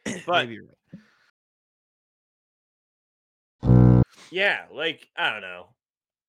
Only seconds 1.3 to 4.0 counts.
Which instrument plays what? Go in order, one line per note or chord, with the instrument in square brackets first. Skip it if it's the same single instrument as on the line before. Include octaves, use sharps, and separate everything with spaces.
[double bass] B1